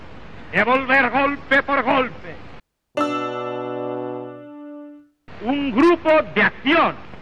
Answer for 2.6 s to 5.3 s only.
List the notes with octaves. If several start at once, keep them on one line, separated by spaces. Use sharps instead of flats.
B2 D4 E6